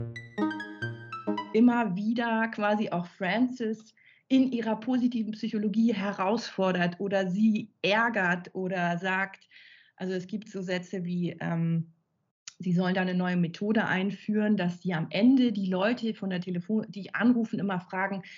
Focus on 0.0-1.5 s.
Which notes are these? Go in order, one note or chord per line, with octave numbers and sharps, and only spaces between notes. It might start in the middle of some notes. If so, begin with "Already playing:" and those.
Already playing: A#2
B6
G#3 D#4 A#6
G6
G#6
A#2 G6
E6
G#3 D#4
B5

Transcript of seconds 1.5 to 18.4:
immer wieder quasi auch Francis in ihrer positiven Psychologie herausfordert oder sie ärgert oder sagt, also es gibt so Sätze wie, ähm, sie sollen da eine neue Methode einführen, dass sie am Ende die Leute von der Telefon, die anrufen, immer fragen,